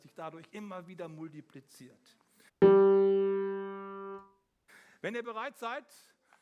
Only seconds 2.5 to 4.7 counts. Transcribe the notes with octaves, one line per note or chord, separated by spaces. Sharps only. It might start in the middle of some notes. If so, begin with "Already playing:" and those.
G3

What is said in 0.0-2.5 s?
sich dadurch immer wieder multipliziert.